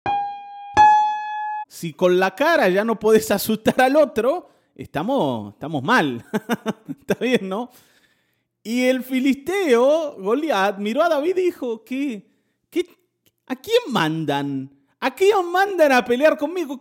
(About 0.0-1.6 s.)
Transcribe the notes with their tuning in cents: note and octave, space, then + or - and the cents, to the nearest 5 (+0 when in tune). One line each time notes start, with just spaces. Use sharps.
G#5 -45
G#5 +35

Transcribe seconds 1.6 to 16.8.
Si con la cara ya no puedes asustar al otro, estamos, estamos mal. Está bien, ¿no? Y el filisteo, Goliat, miró a David y dijo, ¿qué, ¿a quién mandan? ¿A quién mandan a pelear conmigo?